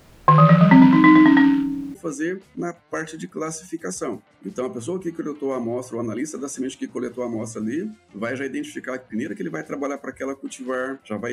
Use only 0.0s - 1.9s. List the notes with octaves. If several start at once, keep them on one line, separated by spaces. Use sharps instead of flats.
D#3
E3
F3
G3
C4
D4
D#4
D#4
D#4
C#4
C#4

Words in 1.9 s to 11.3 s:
fazer na parte de classificação. Então a pessoa que coletou a amostra, o analista da semente que coletou a amostra ali, vai já identificar a peneira que ele vai trabalhar para aquela cultivar, já vai